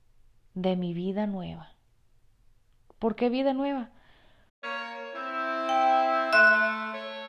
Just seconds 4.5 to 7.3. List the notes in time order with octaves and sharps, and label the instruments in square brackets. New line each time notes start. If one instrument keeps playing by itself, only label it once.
[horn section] A#3 C#5
C4 E4
[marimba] G5
[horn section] A3 [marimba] E5 C6 F#6
[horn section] A3 C#5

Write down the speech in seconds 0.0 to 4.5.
de mi vida nueva. ¿Por qué vida nueva?